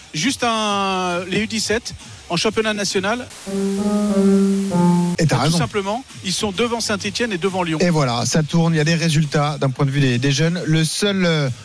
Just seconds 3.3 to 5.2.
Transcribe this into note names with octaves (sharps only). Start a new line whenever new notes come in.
G3
G#3
G3
F3